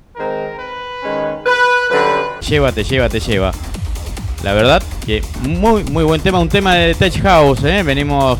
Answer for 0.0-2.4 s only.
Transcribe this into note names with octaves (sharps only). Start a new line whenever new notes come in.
D#3 G#3 C4 A#4
B4
D#3 G#3 C#4
B4
F#2 D3 G3 B4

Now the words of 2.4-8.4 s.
lleva, te lleva, te lleva. La verdad que muy, muy buen tema. Un tema de Tech House, ¿eh? Venimos